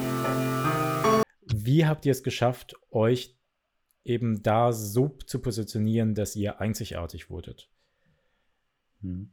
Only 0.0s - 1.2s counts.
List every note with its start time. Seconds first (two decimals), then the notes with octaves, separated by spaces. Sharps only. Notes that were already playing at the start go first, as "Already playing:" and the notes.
Already playing: C3 F3 A3
0.24 C3
0.64 D#3 D#6
1.04 A3 C#6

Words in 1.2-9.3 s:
Wie habt ihr es geschafft, euch eben da so zu positionieren, dass ihr einzigartig wurdet? Hm.